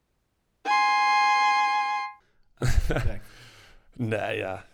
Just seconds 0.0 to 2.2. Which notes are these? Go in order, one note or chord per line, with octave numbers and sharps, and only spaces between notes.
G#5 C6